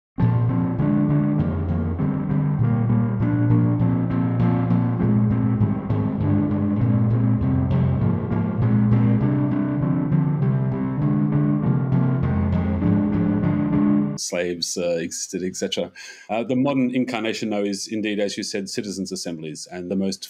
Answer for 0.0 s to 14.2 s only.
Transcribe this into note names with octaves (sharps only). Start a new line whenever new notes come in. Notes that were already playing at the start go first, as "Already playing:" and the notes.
A#2 F3 C4
A#2 F3 C4
D3 G#3 D4
D3 G#3 D4
F2 D#3 A#3
F2 D#3 A#3
D3 G3 C4
D3 G3 C4
A#2 G3 A#3
A#2 G3 A#3
A#2 F3 A#3 D4
A#2 F3 A#3 D4
A#2 F3 C4
A#2 F3 C4
A#2 F3 C4
A#2 F3 C4
A#2 G#3 C4
A#2 G#3 C4
G#2 D#3 G3 C4
G#2 D#3 G3 C4
G2 D3 G#3 D4
G2 D3 G#3 D4
A#2 G#3 C4
A#2 G#3 C4
F2 C3 G3 C4
F2 C3 G3 C4
G#2 F3 A#3
G#2 F3 A#3
A#2 G#3 C4
A#2 G#3 C4
C3 G3 D4
C3 G3 D4
D3 F3 C4
D3 F3 C4
C3 G3 C4
C3 G3 C4
D3 G#3 D4
D3 G#3 D4
C3 F3 A#3
C3 F3 A#3
F2 D#3 G#3
F2 D#3 G#3
G#2 F3 G#3 D4
G#2 F3 G#3 D4
D3 F3 G#3 D4
D3 F3 G#3 D4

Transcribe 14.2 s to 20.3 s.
slaves uh, existed, etc. Uh, the modern incarnation, though, is indeed, as you said, citizens' assemblies, and the most